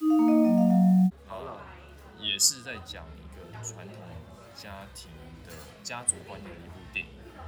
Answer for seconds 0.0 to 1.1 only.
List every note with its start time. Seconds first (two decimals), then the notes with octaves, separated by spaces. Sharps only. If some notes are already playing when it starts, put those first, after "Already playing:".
Already playing: D#4
0.10 F5
0.19 A#3
0.28 D#5
0.45 F#3 D#5
0.58 F5
0.70 F#3 F5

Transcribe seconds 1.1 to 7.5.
好了。也是在讲一个传统家庭的家族观念的一部电影。